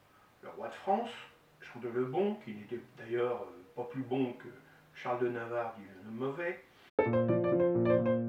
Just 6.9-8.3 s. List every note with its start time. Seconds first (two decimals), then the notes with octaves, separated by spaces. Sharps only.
6.99 A4
7.06 A#2
7.13 C5
7.28 F3 D5
7.44 D5
7.52 F3
7.60 C5
7.75 A#2
7.85 D5
7.90 C5
7.98 A#2
8.06 C5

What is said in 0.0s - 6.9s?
Le roi de France, Jean de Lebon, qui n'était d'ailleurs pas plus bon que Charles de Navarre, dit le mauvais,